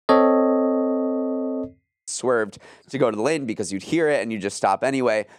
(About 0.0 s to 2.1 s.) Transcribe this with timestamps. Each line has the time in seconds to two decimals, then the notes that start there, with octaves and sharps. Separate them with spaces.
0.09 C4 A4 C#5 D#5